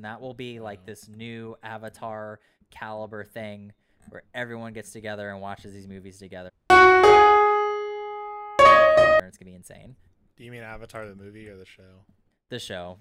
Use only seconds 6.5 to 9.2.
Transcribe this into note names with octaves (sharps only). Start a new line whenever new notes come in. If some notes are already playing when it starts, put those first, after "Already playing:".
F#4
G#4
C#5
D#5
D#5